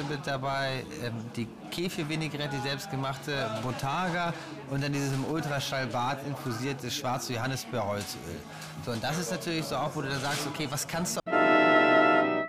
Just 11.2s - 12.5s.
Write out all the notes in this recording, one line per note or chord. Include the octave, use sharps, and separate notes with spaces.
B2 G3 D#4 F4 A4 E5 F5